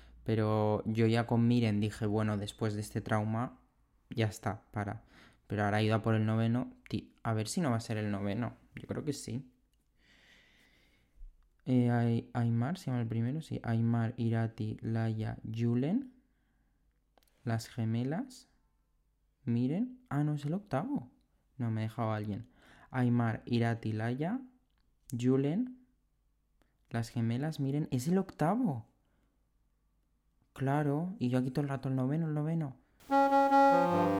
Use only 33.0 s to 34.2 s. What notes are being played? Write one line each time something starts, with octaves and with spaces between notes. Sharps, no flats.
C#4
C#4
C#4
F3
G2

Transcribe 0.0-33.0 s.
Pero yo ya con Miren dije, bueno, después de este trauma, ya está, para. Pero ahora ido a por el noveno. A ver si no va a ser el noveno. Yo creo que sí. Eh, Aymar, se llama el primero, sí. Aymar, Irati, Laia, Julen. Las gemelas. Miren. Ah, no, es el octavo. No, me he dejado alguien. Aymar, Irati, Laia, Julen, las gemelas, miren, es el octavo. Claro, y yo aquí todo el rato el noveno, el noveno.